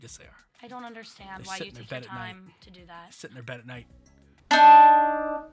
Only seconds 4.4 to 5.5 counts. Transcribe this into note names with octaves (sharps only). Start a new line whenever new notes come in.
D4 D#4